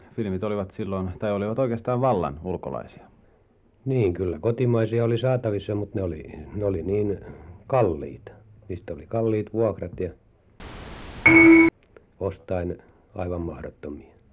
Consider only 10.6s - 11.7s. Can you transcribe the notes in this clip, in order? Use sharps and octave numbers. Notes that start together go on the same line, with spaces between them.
E4 C#7